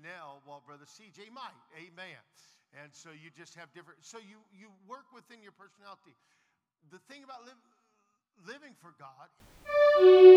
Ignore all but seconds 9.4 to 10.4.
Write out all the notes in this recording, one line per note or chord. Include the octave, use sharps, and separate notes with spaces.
D5
F#4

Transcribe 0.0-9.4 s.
nail, while Brother CJ might. Amen. And so you just have different, so you, you work within your personality. The thing about living for God